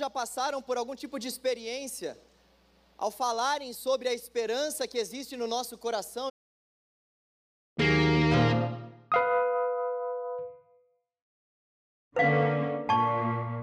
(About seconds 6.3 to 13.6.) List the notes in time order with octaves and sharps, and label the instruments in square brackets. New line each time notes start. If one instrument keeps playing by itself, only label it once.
[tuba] D#2 [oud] F#3 G#4 [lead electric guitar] A#3
[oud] A#2 C#3 F3
[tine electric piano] B4 F5 D#6
[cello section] D3 A#3 C#4 [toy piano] B4 F5
[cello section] A#2 [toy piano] A5 C#6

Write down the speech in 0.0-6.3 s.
já passaram por algum tipo de experiência ao falarem sobre a esperança que existe no nosso coração,